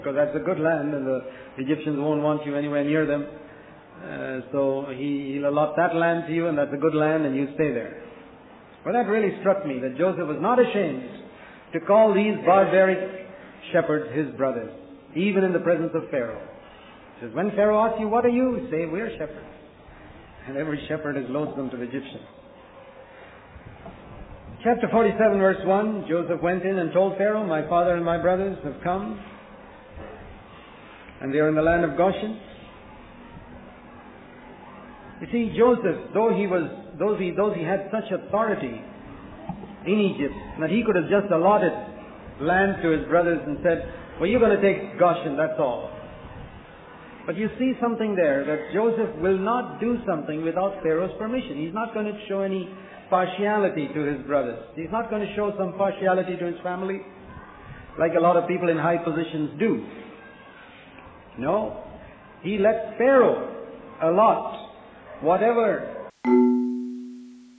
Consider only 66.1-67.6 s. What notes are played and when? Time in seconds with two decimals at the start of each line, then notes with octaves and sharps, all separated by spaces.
66.25 B3 F#4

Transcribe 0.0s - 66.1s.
because that's a good land and the Egyptians won't want you anywhere near them. Uh, so he, he'll allot that land to you and that's a good land and you stay there. Well, that really struck me that Joseph was not ashamed to call these barbaric shepherds his brothers, even in the presence of Pharaoh. He says, when Pharaoh asks you, what are you? Say, we're shepherds. And every shepherd is loathsome to the Egyptians. Chapter 47 verse 1, Joseph went in and told Pharaoh, my father and my brothers have come, and they are in the land of Goshen. You see, Joseph, though he was, though he, though he had such authority in Egypt, that he could have just allotted land to his brothers and said, well, you're going to take Goshen, that's all. But you see something there, that Joseph will not do something without Pharaoh's permission. He's not going to show any partiality to his brothers. He's not going to show some partiality to his family. like a lot of people in high positions do. No. He let Pharaoh allot whatever